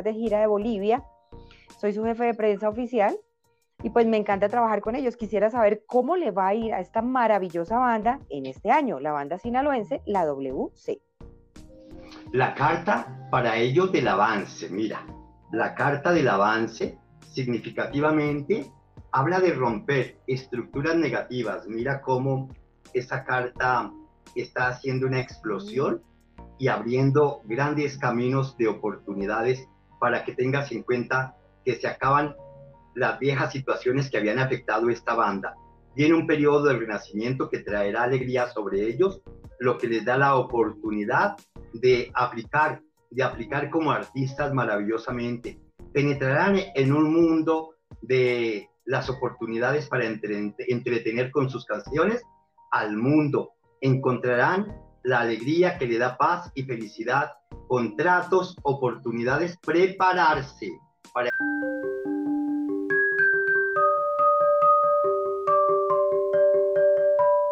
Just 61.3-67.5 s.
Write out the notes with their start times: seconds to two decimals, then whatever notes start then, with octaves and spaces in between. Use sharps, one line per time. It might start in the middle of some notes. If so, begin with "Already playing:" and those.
Already playing: G6
61.40 D4
61.62 C5
61.83 G4
62.05 D4
62.26 D4
62.48 D4
62.69 G4
62.90 G4 G#6
63.12 G4
63.19 G6
63.33 G4
63.47 G6
63.55 G4
63.76 D5 D#6
63.97 D5
64.19 D5 D#6
64.40 D5
64.62 D5 D#6
64.83 D5
65.04 G4
65.26 G4
65.47 D5 D6
65.69 G4
65.90 D5 C6
66.12 G4
66.33 D5
66.54 G4
66.76 D5
66.97 D5
67.19 D5 B5